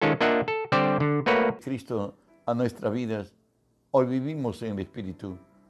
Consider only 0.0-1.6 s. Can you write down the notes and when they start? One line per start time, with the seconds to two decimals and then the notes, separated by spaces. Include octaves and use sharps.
0.02 D#3 G#3 C#4 F4 A4
0.21 A#3 D4 F4 D#5 E5 F#5
0.48 A4
0.72 D3 G3 C4 G4 C5 D5
1.00 D3
1.26 A3 A#3 F#4 B4 C#5